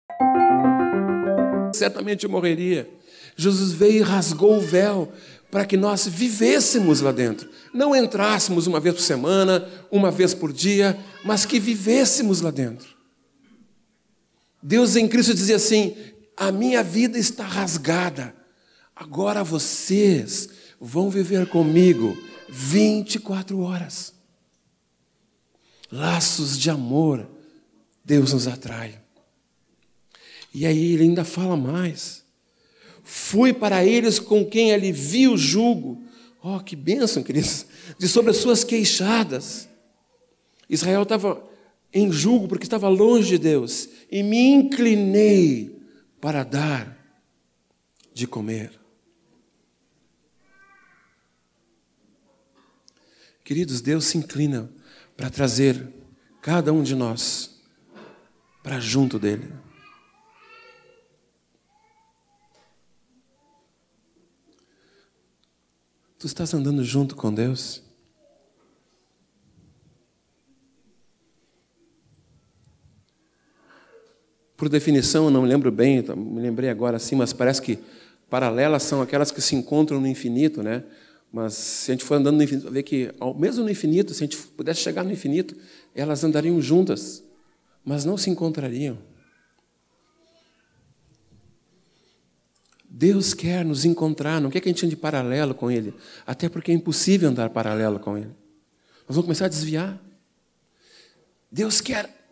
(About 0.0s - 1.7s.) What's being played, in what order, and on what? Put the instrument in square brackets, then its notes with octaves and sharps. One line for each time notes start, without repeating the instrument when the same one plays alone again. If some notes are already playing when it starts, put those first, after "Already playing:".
[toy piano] F5
[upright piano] C4 [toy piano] G5
[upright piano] F4
[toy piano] G5
[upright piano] C3
[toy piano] F5
[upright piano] C4
F4
G3
F4
[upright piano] G3 [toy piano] D5
[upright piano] C4 [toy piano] E5
[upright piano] G3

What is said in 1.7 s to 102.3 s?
certamente morreria. Jesus veio e rasgou o véu para que nós vivêssemos lá dentro. Não entrássemos uma vez por semana, uma vez por dia, mas que vivêssemos lá dentro. Deus em Cristo dizia assim: a minha vida está rasgada, agora vocês vão viver comigo 24 horas. Laços de amor, Deus nos atrai. E aí ele ainda fala mais. Fui para eles com quem alivia o jugo. Oh, que bênção, queridos. De sobre as suas queixadas. Israel estava em jugo porque estava longe de Deus. E me inclinei para dar de comer. Queridos, Deus se inclina para trazer cada um de nós para junto dele. Tu estás andando junto com Deus? Por definição, eu não me lembro bem, me lembrei agora assim, mas parece que paralelas são aquelas que se encontram no infinito, né? Mas se a gente for andando no infinito, ver que, mesmo no infinito, se a gente pudesse chegar no infinito, elas andariam juntas, mas não se encontrariam. Deus quer nos encontrar, não quer que a gente ande paralelo com Ele, até porque é impossível andar paralelo com Ele. Nós vamos começar a desviar. Deus quer